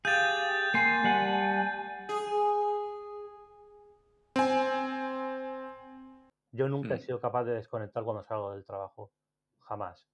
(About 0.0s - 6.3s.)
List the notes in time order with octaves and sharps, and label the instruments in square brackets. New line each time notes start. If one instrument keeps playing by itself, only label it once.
[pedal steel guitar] G4 G#4 [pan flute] F5 [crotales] G6 A6
[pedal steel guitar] A#3 C6 [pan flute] G#5
[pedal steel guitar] G3 F#5 A5
[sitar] G#4
[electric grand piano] C4 G#5